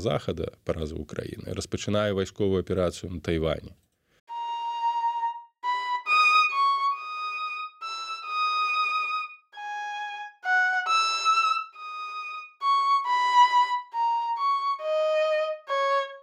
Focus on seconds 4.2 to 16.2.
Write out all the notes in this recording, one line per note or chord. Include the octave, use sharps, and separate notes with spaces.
A#5
B5
D#6
C#6
D#6
E6
D#6
G#5
F#5
E6
D#6
C#6
B5
A#5
C#6
D#5
C#5